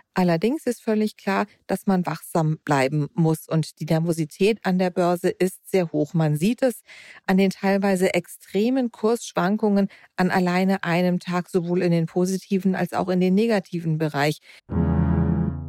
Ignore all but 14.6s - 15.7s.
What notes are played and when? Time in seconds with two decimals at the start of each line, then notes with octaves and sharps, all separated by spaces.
14.72 E2 C#3 E3 F3 G#3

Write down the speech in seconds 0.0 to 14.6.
Allerdings ist völlig klar, dass man wachsam bleiben muss und die Nervosität an der Börse ist sehr hoch. Man sieht es an den teilweise extremen Kursschwankungen an alleine einem Tag, sowohl in den positiven als auch in den negativen Bereich.